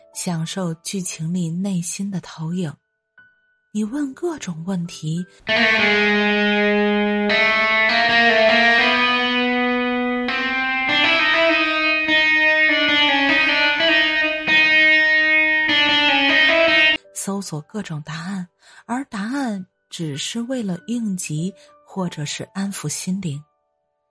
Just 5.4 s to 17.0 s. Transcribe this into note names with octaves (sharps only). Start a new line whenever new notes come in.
A3
A#3
A3
G#3
A3
A#3
A#3
A3
A#3
B3
C4
D4
E4
D#4
E4
D#4
D#4
D4
D4
C#4
D#4
D4
E4
D#4
D#4
D4
D4
C#4
D#4
E4
D#4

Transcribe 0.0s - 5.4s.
享受剧情里内心的投影。你问各种问题，